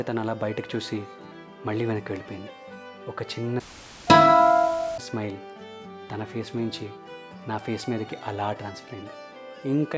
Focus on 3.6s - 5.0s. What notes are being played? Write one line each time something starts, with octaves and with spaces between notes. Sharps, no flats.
E4 F5